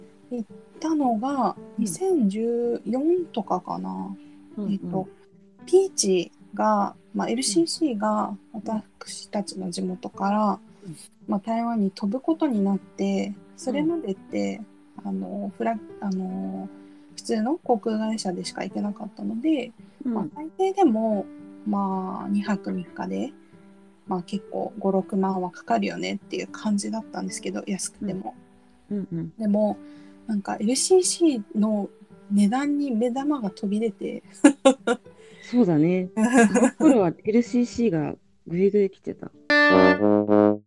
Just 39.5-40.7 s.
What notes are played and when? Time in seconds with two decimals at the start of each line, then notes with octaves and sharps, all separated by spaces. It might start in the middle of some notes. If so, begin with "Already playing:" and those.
Already playing: D4
39.70 F#2
39.99 G#2
40.28 G#2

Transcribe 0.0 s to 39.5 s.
行っ たのがうん2014とかかな。うんえっと、ピーチが、まあ、LCC が私たちの地元から、うん まあ、台湾に飛ぶことになって、それまでって、あの、フラ、あの、普通の航空会社でしか行けなかったので、うんまあ、最低でも、まあ、2泊3日で、まあ、結構5、6万はかかるよねっていう感じだったんですけど、安くても。うんうん。でも、なんか LCC の 値段に目玉が飛び出て、そうだね。その頃は LCC が ぐいぐい来てた。